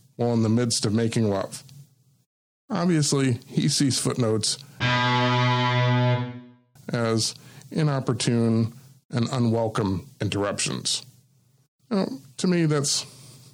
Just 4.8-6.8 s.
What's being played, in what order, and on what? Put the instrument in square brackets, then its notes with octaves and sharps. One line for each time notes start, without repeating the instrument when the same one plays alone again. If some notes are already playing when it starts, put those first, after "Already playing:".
[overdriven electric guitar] B2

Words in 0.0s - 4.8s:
while in the midst of making love. Obviously, he sees footnotes